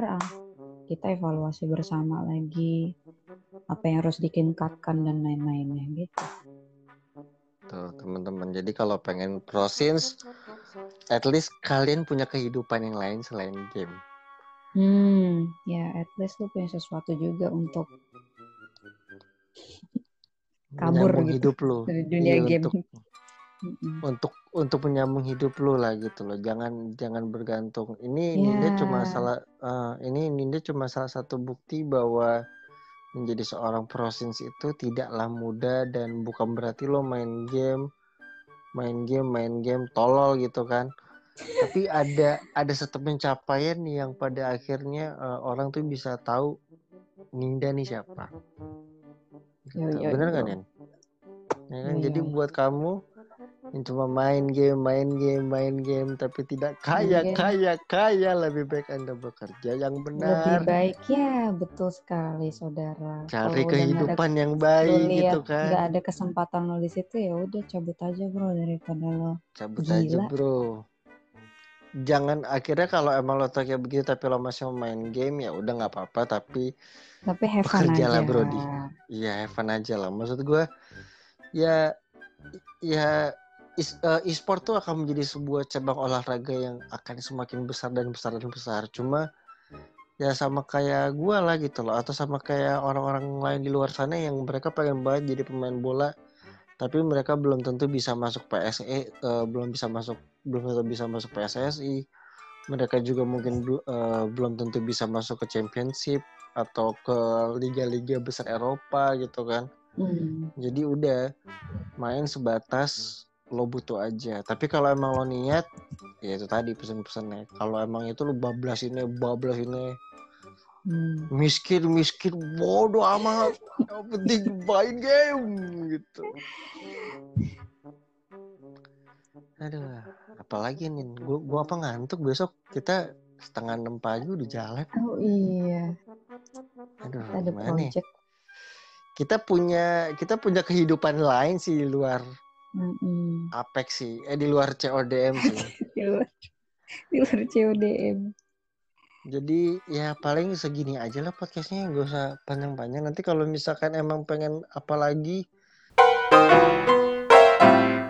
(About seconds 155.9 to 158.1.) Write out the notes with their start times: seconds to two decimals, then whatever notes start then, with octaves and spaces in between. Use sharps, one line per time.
155.98 A#4 B4 F#5 G5 C6
156.31 D#3 C5 G5 D#6
156.49 C#2 E3 F4 F#4
156.87 B3 C6
157.30 A#4 C5 C#5 E5 F5 G5
157.60 A2 G3 C4 F4 E5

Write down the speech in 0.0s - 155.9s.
Ah, kita evaluasi bersama lagi. Apa yang harus ditingkatkan dan lain-lainnya gitu. Tuh, teman-teman. Jadi kalau pengen pro scenes, at least kalian punya kehidupan yang lain selain game. hmm ya at least lu punya sesuatu juga untuk Kabur Menyambung gitu. hidup lu. dari dunia Iya, game untuk untuk untuk menyambung hidup lu lah gitu loh. Jangan jangan bergantung. Ini Ya. Ninda cuma salah eh, ini Ninda cuma salah satu bukti bahwa menjadi seorang prosins itu tidaklah mudah dan bukan berarti lo main game main game main game tolol gitu kan. Tapi ada ada satu pencapaian yang pada akhirnya eh, orang tuh bisa tahu Ninda nih siapa. Gitu. Yo, yo, Bener yo. kan, Nin? Ya kan? Yo, Jadi yo. buat kamu yang cuma main game, main game, main game, tapi tidak kaya, game. kaya, kaya, lebih baik Anda bekerja yang Lebih benar, baik ya, betul sekali saudara. cari Kalau kehidupan yang ada, baik lu lihat gitu kan. nggak ada kesempatan lo di situ ya udah cabut aja bro daripada lo. Cabut Gila. aja, Bro. Jangan akhirnya kalau emang lo kayak begitu tapi lo masih mau main game ya udah nggak apa-apa tapi Tapi have fun aja. lah, Brody. ya have fun aja lah. Maksud gue ya ya is- eh, e-sport tuh akan menjadi sebuah cabang olahraga yang akan semakin besar dan besar dan besar. Cuma ya sama kayak gue lah gitu loh atau sama kayak orang-orang lain di luar sana yang mereka pengen banget jadi pemain bola tapi mereka belum tentu bisa masuk PSE eh, belum bisa masuk belum tentu bisa masuk PSSI mereka juga mungkin eh, belum tentu bisa masuk ke championship atau ke liga-liga besar Eropa gitu kan Hmm. jadi udah main sebatas lo butuh aja. Tapi kalau emang lo niat, ya itu tadi pesan-pesannya. Kalau emang itu lo bablas ini, bablas ini, Hmm. miskin, miskin, bodoh amat. Yang penting main game gitu. Aduh, apalagi nih, gua, gua apa ngantuk besok kita setengah enam pagi udah jalan. Oh iya, Aduh, ada gimana project. Kita punya kita punya kehidupan lain sih di luar Mm-mm. Apex sih, eh di luar CODM sih. Di luar, di luar CODM. Jadi ya paling segini aja lah podcastnya, gak usah panjang-panjang. Nanti kalau misalkan emang pengen apa lagi,